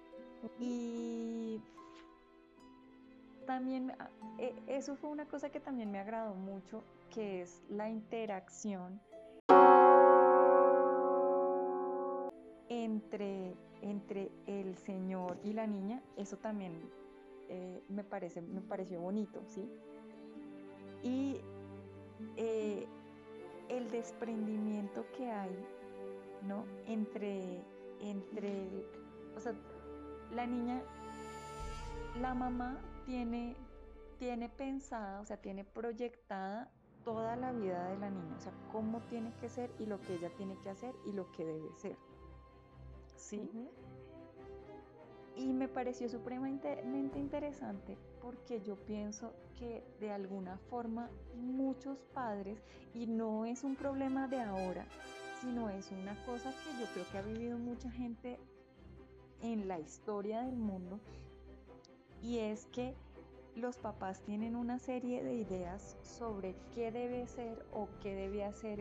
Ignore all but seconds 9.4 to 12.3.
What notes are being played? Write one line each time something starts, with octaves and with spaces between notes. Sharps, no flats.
F#3 C4 C#4 C5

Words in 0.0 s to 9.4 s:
Y también ah, e, eso fue una cosa que también me agradó mucho, que es la interacción